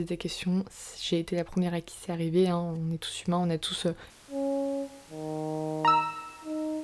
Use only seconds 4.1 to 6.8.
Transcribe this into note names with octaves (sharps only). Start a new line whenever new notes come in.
C#4
D#3
A#5 E6
D#4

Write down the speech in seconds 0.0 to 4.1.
des questions. J'ai été la première à qui c'est arrivé, hein. on est tous humains, on a tous euh,